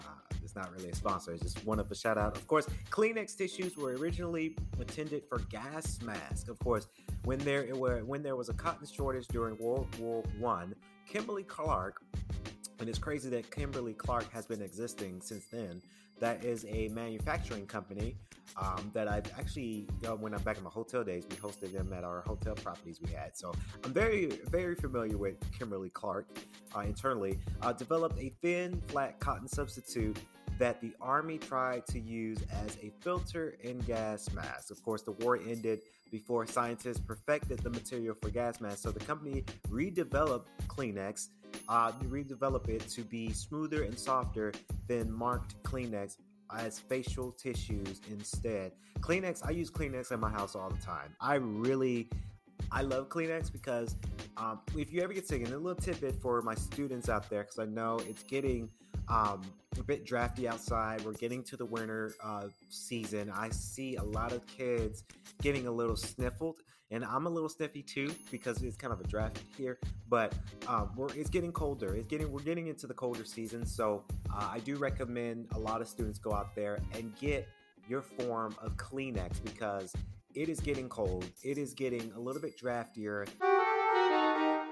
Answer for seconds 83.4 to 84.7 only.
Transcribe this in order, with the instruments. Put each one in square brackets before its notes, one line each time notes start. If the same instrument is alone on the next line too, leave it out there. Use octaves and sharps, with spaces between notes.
[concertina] F#4 [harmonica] G4
[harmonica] A4
[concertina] G4
[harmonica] A4
[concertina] G4 A#4
[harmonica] F#4
[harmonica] D#4 [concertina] F#4 A4
[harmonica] D#4 [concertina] G4 A#4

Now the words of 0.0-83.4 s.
Uh, it's not really a sponsor. It's just one of a shout out. Of course, Kleenex tissues were originally intended for gas masks. Of course, when there were when there was a cotton shortage during World War One, Kimberly Clark and it's crazy that Kimberly Clark has been existing since then. That is a manufacturing company um, that I've actually, uh, when I'm back in my hotel days, we hosted them at our hotel properties we had. So I'm very, very familiar with Kimberly Clark uh, internally. Uh, developed a thin, flat cotton substitute that the Army tried to use as a filter in gas masks. Of course, the war ended before scientists perfected the material for gas masks. So the company redeveloped Kleenex uh, it to be smoother and softer than marked Kleenex as facial tissues instead. Kleenex, I use Kleenex in my house all the time. I really, I love Kleenex because um, if you ever get sick, and a little tidbit for my students out there, because I know it's getting um, a bit drafty outside. We're getting to the winter uh, season. I see a lot of kids getting a little sniffled, and I'm a little sniffy too because it's kind of a draft here. But um, we're, it's getting colder. It's getting we're getting into the colder season, so uh, I do recommend a lot of students go out there and get your form of Kleenex because it is getting cold. It is getting a little bit draftier.